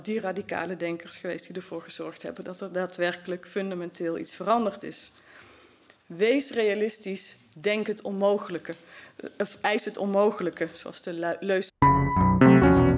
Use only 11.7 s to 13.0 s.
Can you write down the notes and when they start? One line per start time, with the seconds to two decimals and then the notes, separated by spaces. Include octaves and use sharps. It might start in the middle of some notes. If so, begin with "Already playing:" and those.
11.82 F1 C#3 B5
12.16 B1 F#2
12.41 C3 F#3 A3 C4
12.62 D#2 F3 C#4 F#4
12.75 A#1 E2 B2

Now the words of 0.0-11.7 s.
die radicale denkers geweest die ervoor gezorgd hebben dat er daadwerkelijk fundamenteel iets veranderd is. Wees realistisch, denk het onmogelijke. Of eis het onmogelijke, zoals de leus